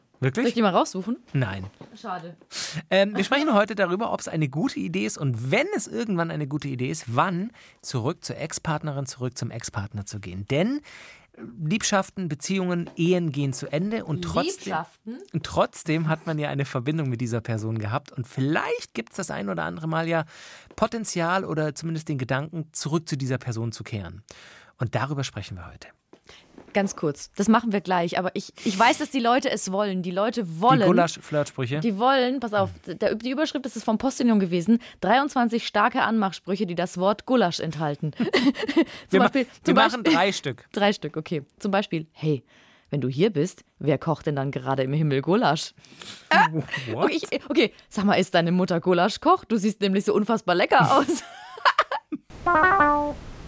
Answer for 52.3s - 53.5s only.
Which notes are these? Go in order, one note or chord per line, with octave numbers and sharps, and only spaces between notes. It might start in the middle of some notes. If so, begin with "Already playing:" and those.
F4
D#4
F#4
G4
D4